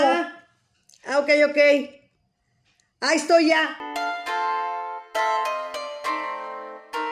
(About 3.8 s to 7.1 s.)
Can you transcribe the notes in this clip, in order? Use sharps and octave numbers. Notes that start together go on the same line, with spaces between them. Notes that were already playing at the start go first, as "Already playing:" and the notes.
Already playing: B3 D4 F#4 A4
F5
C4 F4 A4
C4 F4 A4 E5
D#5
D5
A3 C4 D#4 D5
A3 C4 D#4 A#4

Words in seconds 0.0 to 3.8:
Ah, ah, ok, ok. Ahí estoy ya.